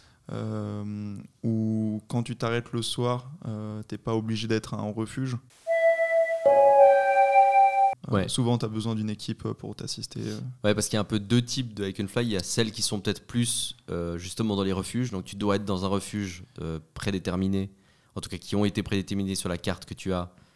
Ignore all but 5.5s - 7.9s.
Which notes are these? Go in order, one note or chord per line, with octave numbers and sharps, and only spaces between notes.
E5
C#5 G#5
G5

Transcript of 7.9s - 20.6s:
Euh, Ouais. souvent, tu as besoin d'une équipe pour t'assister. Ouais, parce qu'il y a un peu deux types de hike and fly. Il y a celles qui sont peut-être plus justement dans les refuges. Donc tu dois être dans un refuge prédéterminé, en tout cas qui ont été prédéterminés sur la carte que tu as